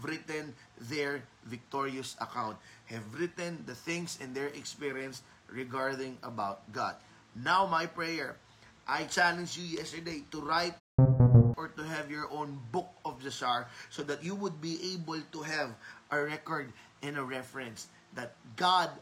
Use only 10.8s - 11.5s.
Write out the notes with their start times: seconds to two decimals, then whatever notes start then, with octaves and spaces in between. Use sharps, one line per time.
10.98 C3
11.20 B2
11.34 A#2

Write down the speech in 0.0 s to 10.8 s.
written their victorious account, have written the things in their experience regarding about God. Now my prayer, I challenged you yesterday to write